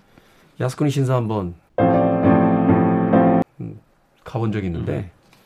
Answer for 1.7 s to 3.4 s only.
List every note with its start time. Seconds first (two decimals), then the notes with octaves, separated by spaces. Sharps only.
1.78 A1 A2 F3 C4 C5 F5
1.94 D5
2.23 A1 A2 F3 C4 D5
2.68 A1 A2 F3 C4
3.13 A1 A2 F3 C4 C5 F5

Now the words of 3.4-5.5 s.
음, 가본 적이 있는데 음.